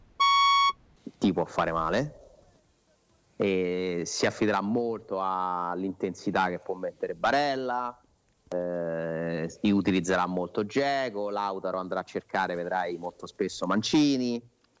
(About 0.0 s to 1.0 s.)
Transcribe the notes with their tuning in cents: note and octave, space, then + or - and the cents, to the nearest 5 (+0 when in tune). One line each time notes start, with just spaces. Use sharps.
A#5 +20 C#6 +10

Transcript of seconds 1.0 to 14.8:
ti può fare male, e si affiderà molto all'intensità che può mettere Barella, eh, utilizzerà molto Geco, Lautaro andrà a cercare, vedrai molto spesso Mancini,